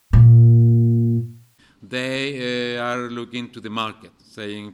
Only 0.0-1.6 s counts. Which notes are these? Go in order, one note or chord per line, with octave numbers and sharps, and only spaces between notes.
A#2